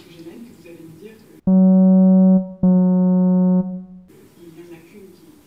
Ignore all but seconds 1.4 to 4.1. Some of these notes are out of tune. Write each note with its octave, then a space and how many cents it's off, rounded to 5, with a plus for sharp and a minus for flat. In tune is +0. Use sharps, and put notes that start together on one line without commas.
F#3 +25
F#3 -20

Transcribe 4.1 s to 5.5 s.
qu'il n'y en a qu'une qui,